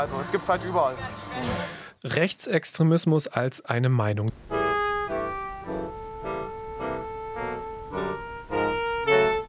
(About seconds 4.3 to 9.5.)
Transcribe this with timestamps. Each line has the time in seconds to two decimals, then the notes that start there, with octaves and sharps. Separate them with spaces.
4.50 A2 E3 G3 G#4
5.07 G2 E3 A3 G4
5.64 F#2 C#3 E3 G3 A4
6.22 C#3 E3 G3 A#3
6.78 C3 E3 G3 A#3
7.36 B2 F#3 A#3
7.92 F#2 D3 G3 A#4
8.49 G#2 F3 G#3 A#4
9.06 C#3 F#3 A3 A4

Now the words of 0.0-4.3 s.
Also es gibt es halt überall. Rechtsextremismus als eine Meinung.